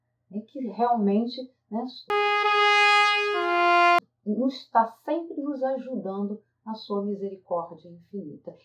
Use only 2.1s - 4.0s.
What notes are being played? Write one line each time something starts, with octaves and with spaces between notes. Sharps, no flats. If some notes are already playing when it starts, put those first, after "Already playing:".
Already playing: G#4
G#4
F4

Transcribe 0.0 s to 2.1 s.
né, que realmente né,